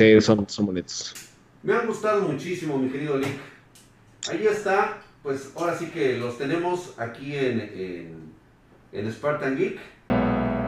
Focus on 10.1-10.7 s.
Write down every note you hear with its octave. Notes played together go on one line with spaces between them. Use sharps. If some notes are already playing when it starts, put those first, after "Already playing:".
Already playing: B1 A#2 G#3 B3 C#5 E5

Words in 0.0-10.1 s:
Sí, son, son bonitos. Me han gustado muchísimo, mi querido Lick. Ahí está, pues ahora sí que los tenemos aquí en, en, en Spartan Geek.